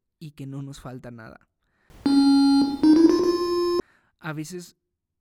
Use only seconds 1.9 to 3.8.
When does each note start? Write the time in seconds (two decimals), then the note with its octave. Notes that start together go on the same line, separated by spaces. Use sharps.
2.06 C#4
2.83 D#4
2.96 E4
3.09 F4
3.24 F4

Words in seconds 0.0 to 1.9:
y que no nos falta nada